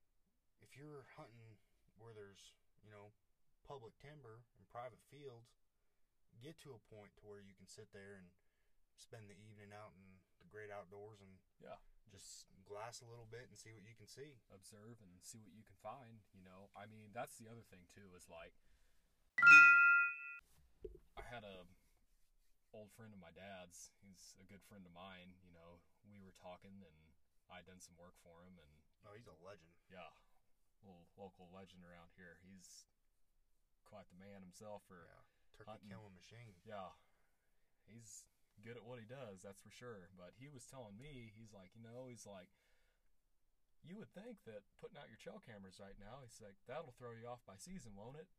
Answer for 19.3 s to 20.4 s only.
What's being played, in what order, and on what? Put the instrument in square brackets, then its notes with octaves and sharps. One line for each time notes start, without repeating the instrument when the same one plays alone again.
[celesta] B6
F6
E7
D#7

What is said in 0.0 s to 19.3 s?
if you're hunting where there's you know public timber and private fields, get to a point to where you can sit there and spend the evening out in the great outdoors and Yeah, just glass a little bit and see what you can see. observe and see what you can find. You know, I mean, that's the other thing too. Is like,